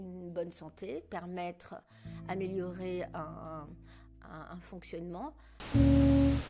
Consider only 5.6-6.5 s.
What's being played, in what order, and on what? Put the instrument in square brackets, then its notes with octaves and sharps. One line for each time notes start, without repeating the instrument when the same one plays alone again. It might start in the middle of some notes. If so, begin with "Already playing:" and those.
[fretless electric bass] D2 A#2 [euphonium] C#4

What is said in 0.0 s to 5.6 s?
bonne santé, permettre améliorer un, un, fonctionnement